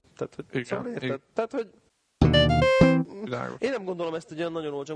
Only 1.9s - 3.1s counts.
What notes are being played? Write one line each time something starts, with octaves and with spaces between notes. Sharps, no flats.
D#2 B2 D3
D5
F5
C5
E3 C4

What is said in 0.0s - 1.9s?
Tehát, hogy, Igen, szóval érted? igen. Tehát, hogy